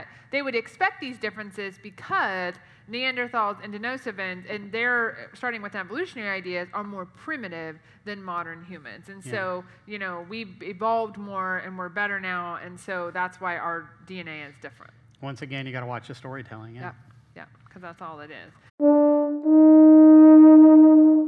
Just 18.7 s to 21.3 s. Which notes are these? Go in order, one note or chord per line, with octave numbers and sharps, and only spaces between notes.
D4
D#4